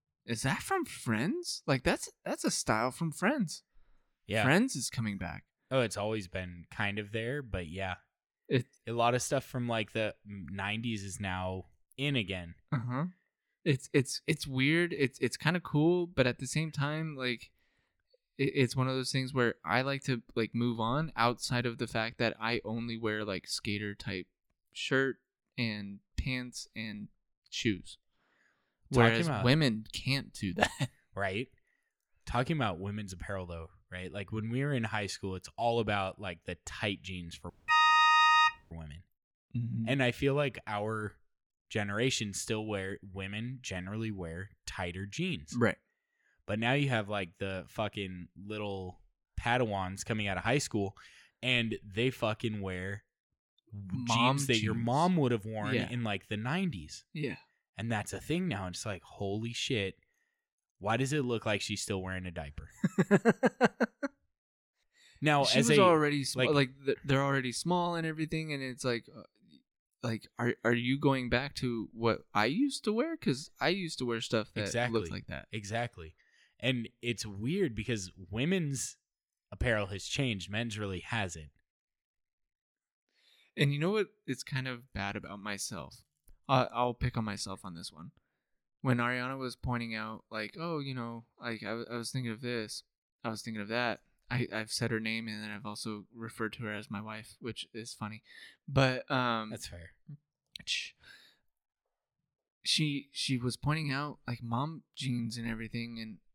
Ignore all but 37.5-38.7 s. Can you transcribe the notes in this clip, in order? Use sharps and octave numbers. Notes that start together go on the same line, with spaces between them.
A#5 D#6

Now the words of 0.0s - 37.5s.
is that from Friends? Like that's that's a style from Friends. Yeah. Friends is coming back. Oh, it's always been kind of there, but yeah. It A lot of stuff from like the 90s is now in again. Uh huh. It's it's it's weird. It's it's kind of cool, but at the same time, like it, it's one of those things where I like to like move on outside of the fact that I only wear like skater type shirt and pants and shoes, Talking whereas about- women can't do that. right? Talking about women's apparel though, right? Like when we were in high school, it's all about like the tight jeans for